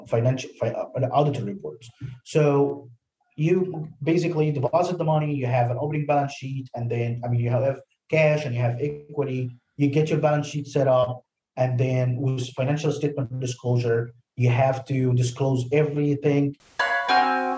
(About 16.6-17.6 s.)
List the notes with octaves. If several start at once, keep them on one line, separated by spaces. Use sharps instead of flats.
C#5 F5 B5 F#6
C4 F#4 G#5 F6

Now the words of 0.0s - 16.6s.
financial uh, auditor reports. So you basically deposit the money, you have an opening balance sheet, and then I mean you have cash and you have equity. You get your balance sheet set up, and then with financial statement disclosure, you have to disclose everything.